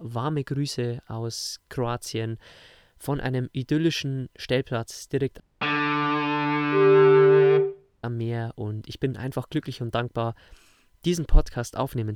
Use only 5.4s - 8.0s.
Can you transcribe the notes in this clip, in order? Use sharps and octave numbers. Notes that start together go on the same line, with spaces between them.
D3
G4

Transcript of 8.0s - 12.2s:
am Meer und ich bin einfach glücklich und dankbar, diesen Podcast aufnehmen